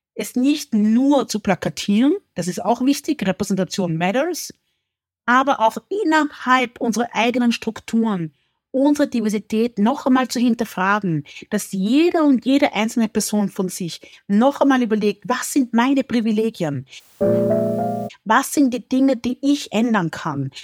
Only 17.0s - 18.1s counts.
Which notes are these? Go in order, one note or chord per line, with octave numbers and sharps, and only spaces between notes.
A#2 F3 G#3 D5
E5
F5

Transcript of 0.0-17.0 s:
es nicht nur zu plakatieren, das ist auch wichtig, Repräsentation matters, aber auch innerhalb unserer eigenen Strukturen unsere Diversität noch einmal zu hinterfragen, dass jeder und jede einzelne Person von sich noch einmal überlegt, was sind meine Privilegien?